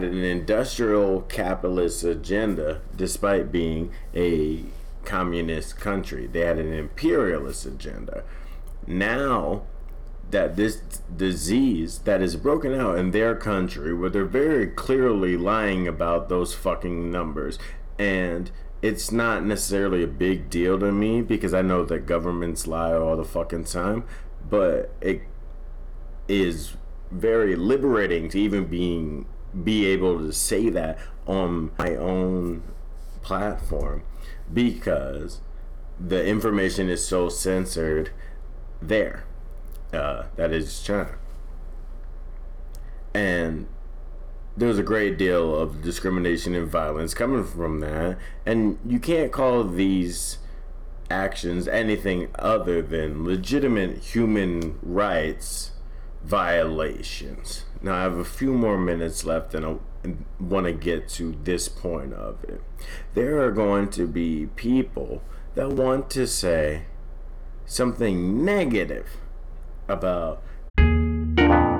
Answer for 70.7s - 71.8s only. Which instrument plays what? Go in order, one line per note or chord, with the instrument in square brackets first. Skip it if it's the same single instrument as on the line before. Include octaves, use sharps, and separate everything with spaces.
[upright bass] D#2 [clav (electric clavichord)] G#4
[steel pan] D4 F4 [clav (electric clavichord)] A#4 F#5
[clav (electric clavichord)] F2 A#2 B3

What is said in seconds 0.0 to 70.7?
an industrial capitalist agenda despite being a communist country. They had an imperialist agenda. Now that this disease that is broken out in their country, where they're very clearly lying about those fucking numbers, and it's not necessarily a big deal to me because I know that governments lie all the fucking time, but it is very liberating to even being be able to say that on my own platform because the information is so censored there. Uh, that is China. And there's a great deal of discrimination and violence coming from that. And you can't call these actions anything other than legitimate human rights violations. Now, I have a few more minutes left and I want to get to this point of it. There are going to be people that want to say something negative about